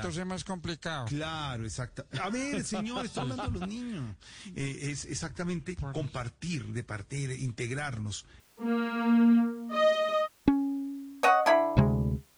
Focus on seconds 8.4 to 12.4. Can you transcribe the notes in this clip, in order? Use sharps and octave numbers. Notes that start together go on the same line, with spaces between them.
A#3
D#5
C#4
C#5 D#5 F#5
D3 E4 B5
D2 C3 G#3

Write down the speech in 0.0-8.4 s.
chiquitos es más complicado. Claro, exacto. A ver, señor, estoy hablando de los niños. Eh, es exactamente compartir, de partir, integrarnos.